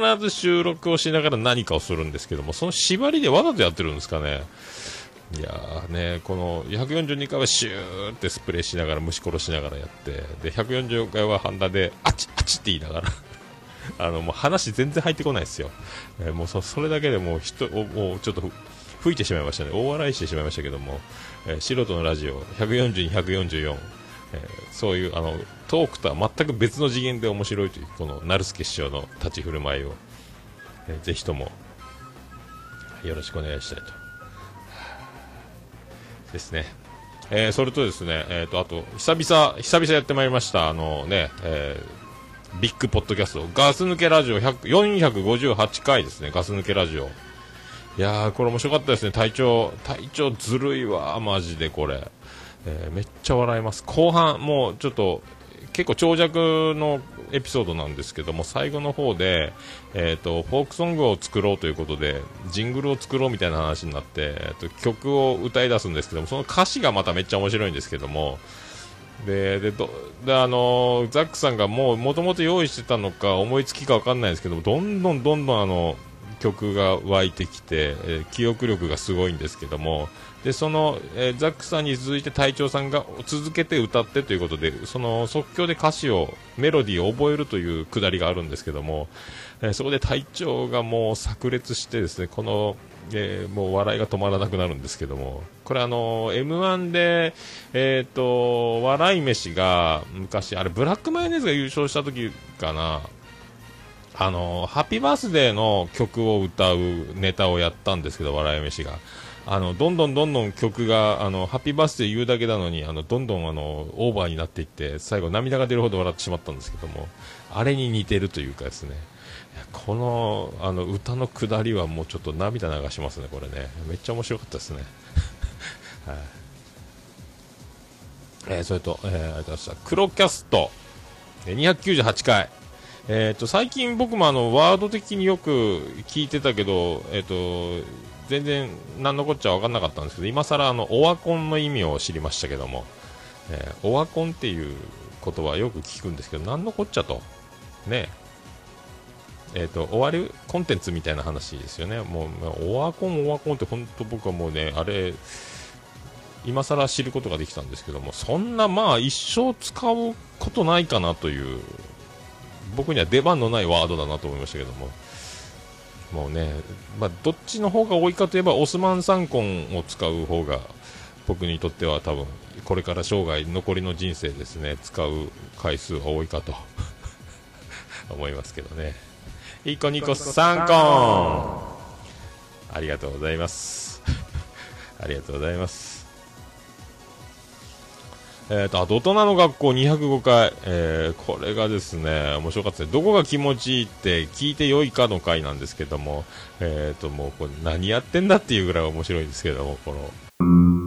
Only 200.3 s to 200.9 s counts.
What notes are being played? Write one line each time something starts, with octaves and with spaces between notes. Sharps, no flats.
F2